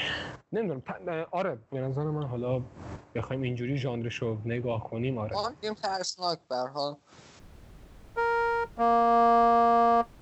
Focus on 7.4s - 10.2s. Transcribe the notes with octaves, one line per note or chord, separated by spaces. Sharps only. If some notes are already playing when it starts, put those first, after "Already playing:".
A#4
A#3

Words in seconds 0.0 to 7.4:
نمی‌دونم آره به نظر من حالا بخوایم اینجوری ژانرشو نگاه کنیم آره. میگیم ترسناک به حال.